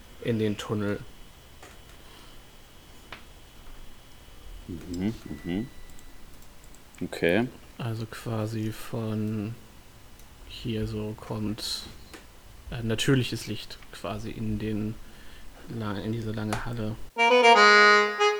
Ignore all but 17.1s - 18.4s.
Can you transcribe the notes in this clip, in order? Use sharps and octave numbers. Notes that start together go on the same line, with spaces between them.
A#3 A#4
B3 B4
A#3 A#4
G#3 G#4
G#4